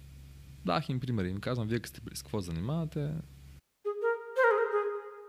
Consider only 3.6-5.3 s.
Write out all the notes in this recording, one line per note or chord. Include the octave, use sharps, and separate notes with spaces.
G#4
A#4
C5
A#4
G#4
A#4
G#4